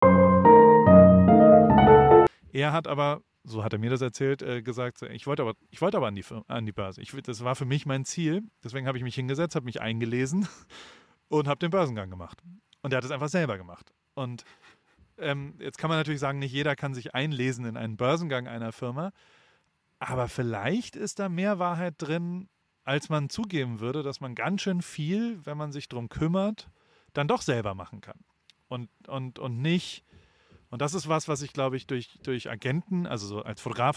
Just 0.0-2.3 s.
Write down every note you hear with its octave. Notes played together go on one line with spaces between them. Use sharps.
F#2 C5 C6
D#3 A3 A#4 A#5
F#2 D#5
D#3 A3 F5
D#5
F5
C#2 A5
F#5
A4 A5
F4 A4 A5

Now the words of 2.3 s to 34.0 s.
Er hat aber so hat er mir das erzählt, äh, gesagt, ich wollte aber, ich wollte aber an die, an die Börse. Ich, das war für mich mein Ziel. Deswegen habe ich mich hingesetzt, habe mich eingelesen und habe den Börsengang gemacht. Und er hat es einfach selber gemacht. Und ähm, jetzt kann man natürlich sagen, nicht jeder kann sich einlesen in einen Börsengang einer Firma. Aber vielleicht ist da mehr Wahrheit drin, als man zugeben würde, dass man ganz schön viel, wenn man sich darum kümmert, dann doch selber machen kann. Und, und, und nicht und das ist was, was ich, glaube ich, durch, durch Agenten, also so als Fotograf